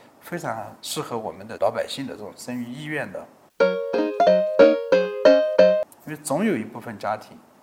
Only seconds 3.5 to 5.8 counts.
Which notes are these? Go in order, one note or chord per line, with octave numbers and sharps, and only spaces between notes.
F#3 A#4 C#5
A#3 D#4 G#4 C5
F5
F#3 C5 D#5
A#3 D#4 A#4 C#5
F#3 G#4 C5
C#4 C5 D#5
F#3 C5 D#5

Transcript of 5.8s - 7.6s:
因为总有一部分家庭，